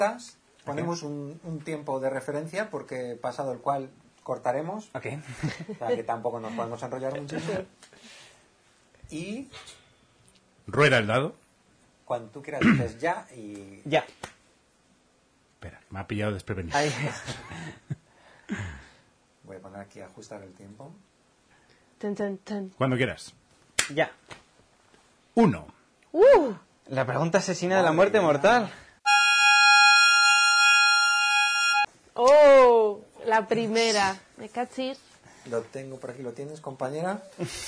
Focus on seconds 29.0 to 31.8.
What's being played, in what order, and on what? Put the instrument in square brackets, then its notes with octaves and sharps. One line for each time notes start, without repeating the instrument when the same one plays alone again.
[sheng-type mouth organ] G#5 F6